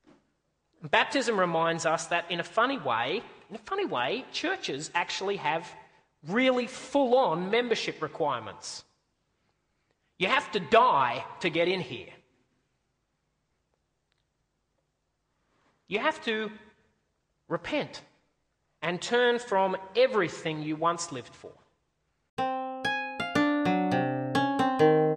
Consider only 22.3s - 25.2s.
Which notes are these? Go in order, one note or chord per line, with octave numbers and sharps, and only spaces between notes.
C4
G#5
F5
D4
F#3
C3
C#4
C4
D#3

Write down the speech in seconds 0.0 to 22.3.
Baptism reminds us that in a funny way, in a funny way, churches actually have really full on membership requirements. You have to die to get in here. You have to repent and turn from everything you once lived for.